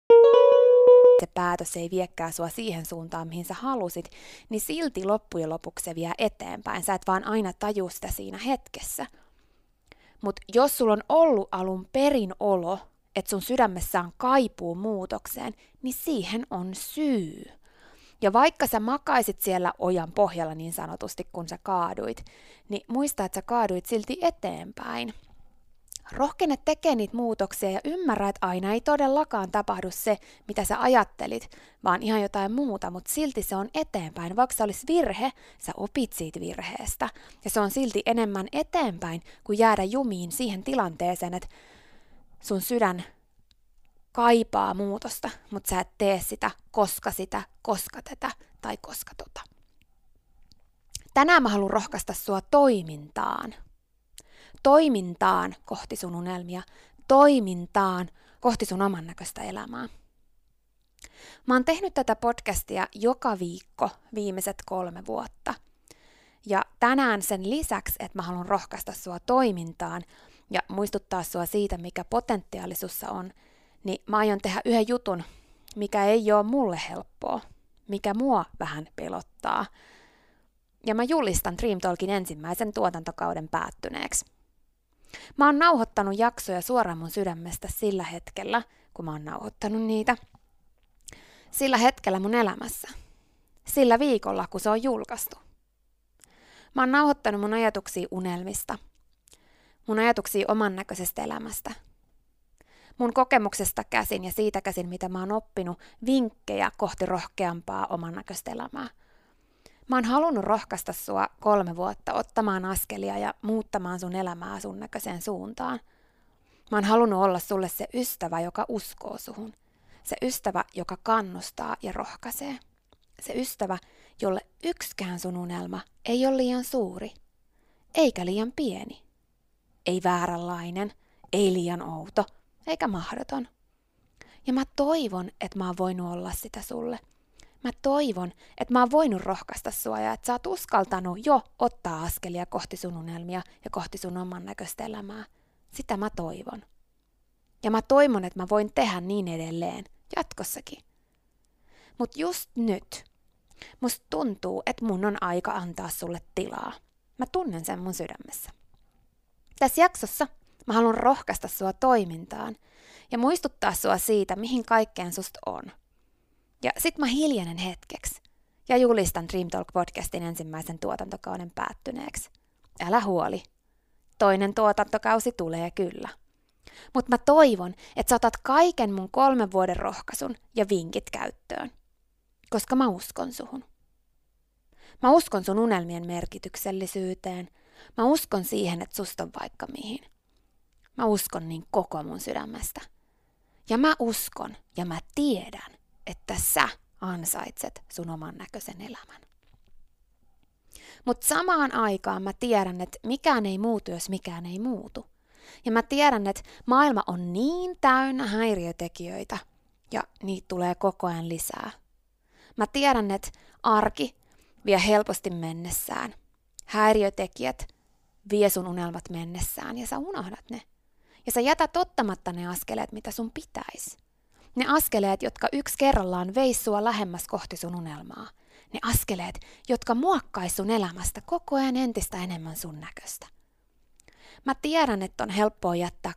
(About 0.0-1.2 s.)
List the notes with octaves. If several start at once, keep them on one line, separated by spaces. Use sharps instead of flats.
A#4
C#5
B4
B4
B4
B4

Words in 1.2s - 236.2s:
se päätös ei viekää sua siihen suuntaan, mihin sä halusit, niin silti loppujen lopuksi se vie eteenpäin. Sä et vaan aina taju sitä siinä hetkessä. Mutta jos sulla on ollut alun perin olo, että sun sydämessä on kaipuu muutokseen, niin siihen on syy. Ja vaikka sä makaisit siellä ojan pohjalla niin sanotusti, kun sä kaaduit, niin muista, että sä kaaduit silti eteenpäin. Rohkene tekee niitä muutoksia ja ymmärrä, että aina ei todellakaan tapahdu se, mitä sä ajattelit, vaan ihan jotain muuta, mutta silti se on eteenpäin. Vaikka se olisi virhe, sä opit siitä virheestä. Ja se on silti enemmän eteenpäin, kuin jäädä jumiin siihen tilanteeseen, että sun sydän kaipaa muutosta, mutta sä et tee sitä, koska sitä, koska tätä tai koska tota. Tänään mä haluan rohkaista sua toimintaan. Toimintaan kohti sun unelmia, toimintaan kohti sun oman näköistä elämää. Mä oon tehnyt tätä podcastia joka viikko viimeiset kolme vuotta. Ja tänään sen lisäksi, että mä haluan rohkaista sua toimintaan ja muistuttaa sua siitä, mikä potentiaalisuussa on, niin mä aion tehdä yhden jutun mikä ei ole mulle helppoa, mikä mua vähän pelottaa. Ja mä julistan Dream Talkin ensimmäisen tuotantokauden päättyneeksi. Mä oon nauhoittanut jaksoja suoraan mun sydämestä sillä hetkellä, kun mä oon nauhoittanut niitä. Sillä hetkellä mun elämässä. Sillä viikolla, kun se on julkaistu. Mä oon nauhoittanut mun ajatuksia unelmista. Mun ajatuksia oman näköisestä elämästä. Mun kokemuksesta käsin ja siitä käsin, mitä mä oon oppinut, vinkkejä kohti rohkeampaa oman näköistä elämää. Mä oon halunnut rohkaista sua kolme vuotta ottamaan askelia ja muuttamaan sun elämää sun näköiseen suuntaan. Mä oon halunnut olla sulle se ystävä, joka uskoo suhun. Se ystävä, joka kannustaa ja rohkaisee. Se ystävä, jolle yksikään sun unelma ei ole liian suuri, eikä liian pieni. Ei vääränlainen, ei liian outo, eikä mahdoton. Ja mä toivon, että mä oon voinut olla sitä sulle. Mä toivon, että mä oon voinut rohkaista sua ja että sä oot uskaltanut jo ottaa askelia kohti sun unelmia ja kohti sun oman näköistä elämää. Sitä mä toivon. Ja mä toivon, että mä voin tehdä niin edelleen, jatkossakin. Mutta just nyt, musta tuntuu, että mun on aika antaa sulle tilaa. Mä tunnen sen mun sydämessä. Tässä jaksossa mä haluan rohkaista sua toimintaan ja muistuttaa sua siitä, mihin kaikkeen susta on. Ja sit mä hiljenen hetkeksi ja julistan Dream Talk podcastin ensimmäisen tuotantokauden päättyneeksi. Älä huoli. Toinen tuotantokausi tulee kyllä. Mutta mä toivon, että sä otat kaiken mun kolmen vuoden rohkaisun ja vinkit käyttöön. Koska mä uskon suhun. Mä uskon sun unelmien merkityksellisyyteen. Mä uskon siihen, että susta on vaikka mihin. Mä uskon niin koko mun sydämestä. Ja mä uskon ja mä tiedän, että sä ansaitset sun oman näköisen elämän. Mutta samaan aikaan mä tiedän, että mikään ei muutu, jos mikään ei muutu. Ja mä tiedän, että maailma on niin täynnä häiriötekijöitä ja niitä tulee koko ajan lisää. Mä tiedän, että arki vie helposti mennessään. Häiriötekijät vie sun unelmat mennessään ja sä unohdat ne. Ja sä jätät ottamatta ne askeleet, mitä sun pitäisi. Ne askeleet, jotka yksi kerrallaan veis sua lähemmäs kohti sun unelmaa. Ne askeleet, jotka muokkais sun elämästä koko ajan entistä enemmän sun näköistä. Mä tiedän, että on helppoa jättää